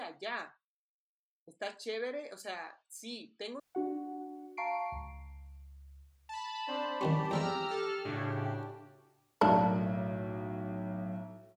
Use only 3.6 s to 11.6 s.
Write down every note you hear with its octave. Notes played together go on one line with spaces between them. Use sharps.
D4 F#4 F#5
F5 A5 A#5 C#6 C7 D7
C#2
A5 B5
C4 D4 C5
C2 D#3 C#4 G4
E2 G#3 C4 A#5 E6 F6
A4 F6
A2 C#3 D4 F#4 G4
B1 A2 A#3 D4 E4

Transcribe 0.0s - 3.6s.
allá. Está chévere, o sea, sí, tengo